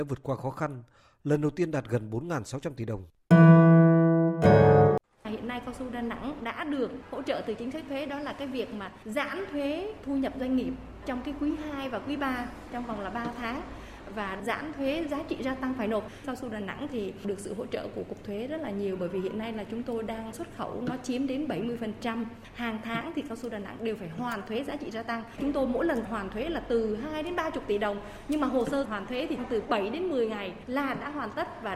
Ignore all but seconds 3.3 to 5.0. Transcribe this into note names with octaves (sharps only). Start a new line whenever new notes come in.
E3
D2 G#2 C#5